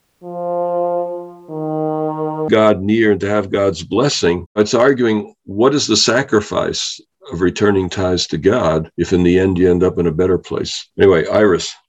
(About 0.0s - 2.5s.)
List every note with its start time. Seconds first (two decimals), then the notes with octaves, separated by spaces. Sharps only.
0.24 F3
1.51 D#3